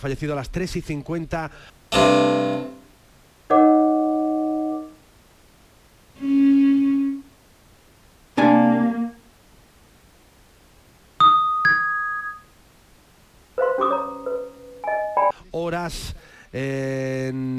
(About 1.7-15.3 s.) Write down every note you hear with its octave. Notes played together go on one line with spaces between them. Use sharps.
G2 C3 A3
D#4 A#4 C#5 D#5 F#5 D6
C#4
C3 A#3 D4 G#5
D#6
G#6
B4 C5 F5 C6
C#4 G4 C6 D6 D#6
C#5 A#5
B4
D#5 G#5
D5 G5 G#5 A#5 B5